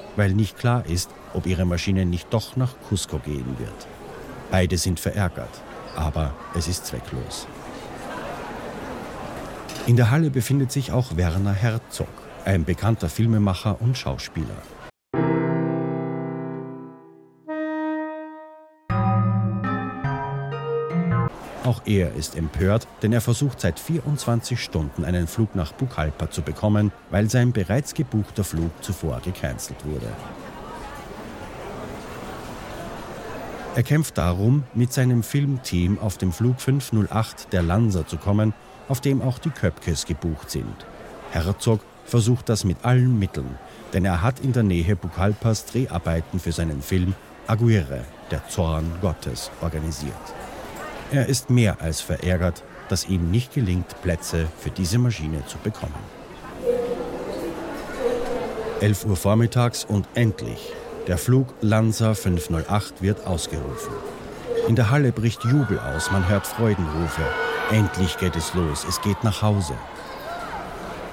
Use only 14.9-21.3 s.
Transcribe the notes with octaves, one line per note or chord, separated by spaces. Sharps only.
C3 E3 A#4
D#4
A2 F#3 G3 D#6
C4 G#4 D5
C#3 G5 G6
A#4 D#6
E3 F3 C7
A#2